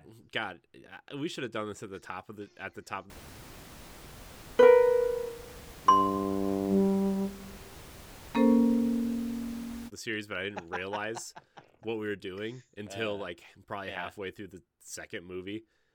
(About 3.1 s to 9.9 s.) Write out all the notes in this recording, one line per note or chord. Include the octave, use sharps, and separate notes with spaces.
A#4 B4
G2 C6
G3
A#3 C#4 A4 A#4 C5